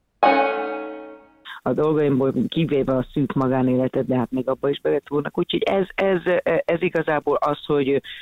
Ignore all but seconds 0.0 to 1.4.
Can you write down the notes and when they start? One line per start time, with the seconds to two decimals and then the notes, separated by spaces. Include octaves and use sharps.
0.23 A3 C#4 D#4 F#5 G#5